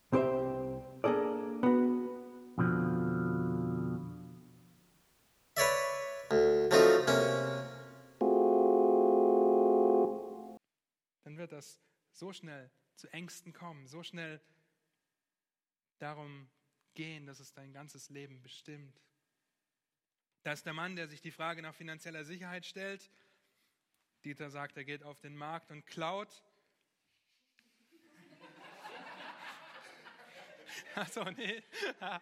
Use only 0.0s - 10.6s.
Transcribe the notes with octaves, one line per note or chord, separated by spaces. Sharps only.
C2 C4 G4 C5 E5
A#3 D4 G#4 A4 D5
B3 F#4
F2 B2 D3 F3
B4 C#5 D5 E5
D2
F3 F#3 A3 C4 D#4 F4
C3 A#3 C#4
A3 C4 F4 F#4 G#4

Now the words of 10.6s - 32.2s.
dann wird das so schnell zu Ängsten kommen, so schnell darum gehen, dass es dein ganzes Leben bestimmt. Da ist der Mann, der sich die Frage nach finanzieller Sicherheit stellt. Dieter sagt, er geht auf den Markt und klaut. Achso, nee.